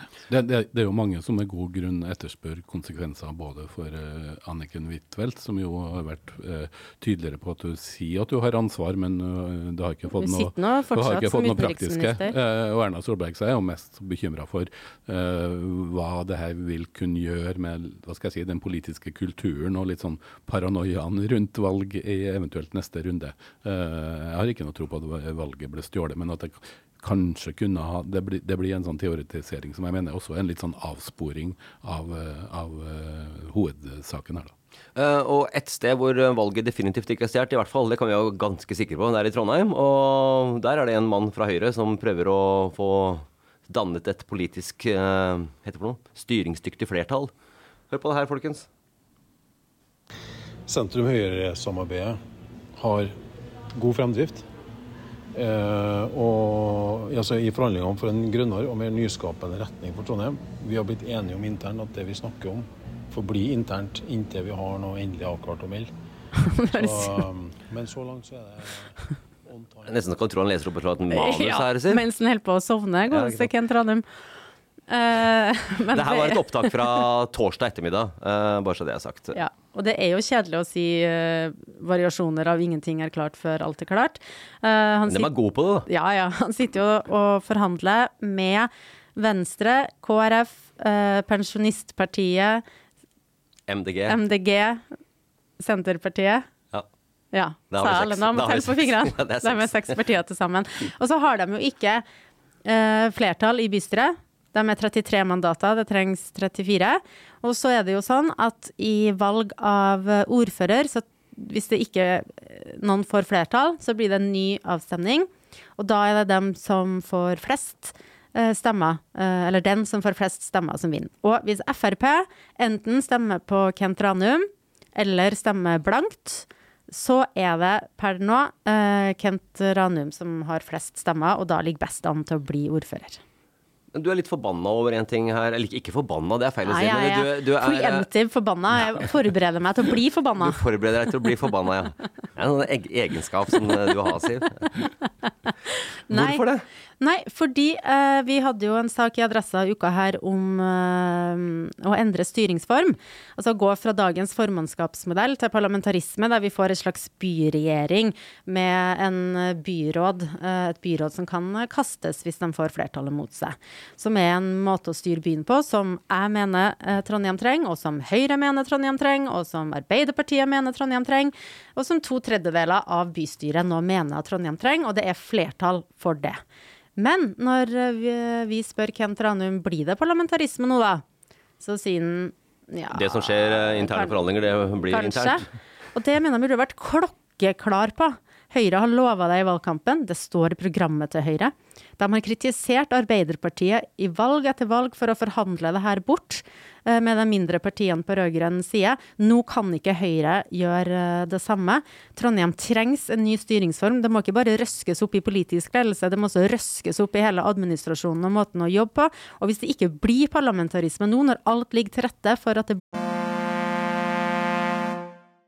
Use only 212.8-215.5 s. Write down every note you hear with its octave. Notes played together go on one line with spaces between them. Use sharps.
F3 G#3 A#3